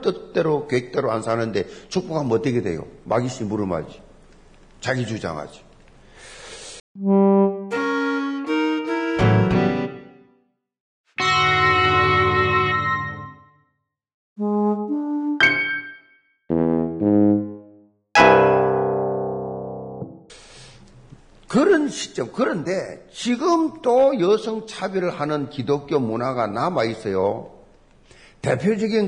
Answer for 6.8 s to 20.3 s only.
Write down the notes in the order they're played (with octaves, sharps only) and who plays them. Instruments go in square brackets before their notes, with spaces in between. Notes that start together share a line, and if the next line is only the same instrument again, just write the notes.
[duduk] G3
[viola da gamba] C#4 [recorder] A#4
[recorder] D#4 [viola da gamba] A#4
[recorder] E4 [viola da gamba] A#4
[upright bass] A2 C#3 [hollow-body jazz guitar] E3 F#3 A3
[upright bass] C#3 [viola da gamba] G3 B3
[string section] F2 G#2 D3 [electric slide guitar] F#4 [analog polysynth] C6 A#6 [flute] E6
[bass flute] G#3
D4
[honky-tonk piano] G6 C#7
[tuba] E2
G#2
[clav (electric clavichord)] C2 G2 B4 E5 G#5